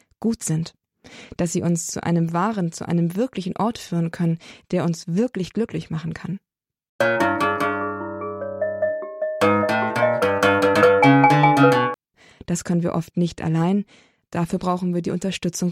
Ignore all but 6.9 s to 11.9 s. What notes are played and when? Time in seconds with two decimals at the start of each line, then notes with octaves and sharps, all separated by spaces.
7.00 A#2 C#5
7.20 G2 E4
7.40 G2 G#4
7.60 G2 G#4
7.81 G#4
8.01 E4
8.21 G#4
8.41 C#5
8.61 D#5
8.82 D#5
9.02 G4
9.22 D#5
9.41 G#2 B4
9.63 D#5
9.69 A2
9.82 G4
9.96 A#2
10.02 D#5
10.22 G2 B4
10.43 G2 B4
10.62 G2 B4
10.75 G#2
10.83 G2 B4
11.02 C#3 G#5
11.24 G#5
11.30 D3
11.43 G#5
11.57 C#3
11.63 B4
11.72 B2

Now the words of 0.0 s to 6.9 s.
gut sind, dass sie uns zu einem wahren, zu einem wirklichen Ort führen können, der uns wirklich glücklich machen kann.